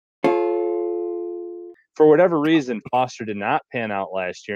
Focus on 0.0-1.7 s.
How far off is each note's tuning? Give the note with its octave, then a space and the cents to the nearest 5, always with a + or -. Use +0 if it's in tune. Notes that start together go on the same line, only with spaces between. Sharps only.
F4 +0 A4 -30 C#5 -30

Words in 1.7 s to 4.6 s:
for whatever reason, Foster did not pan out last year.